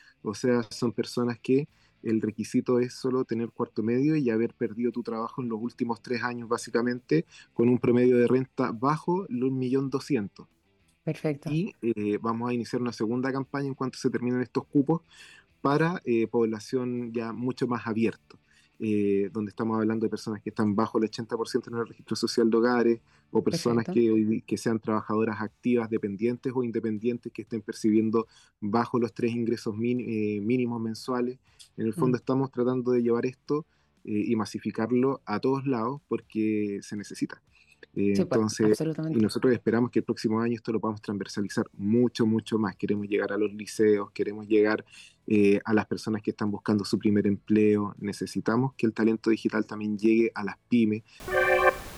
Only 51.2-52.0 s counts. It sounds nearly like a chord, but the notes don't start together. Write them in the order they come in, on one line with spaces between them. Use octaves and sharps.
F#4 D5 C5 G5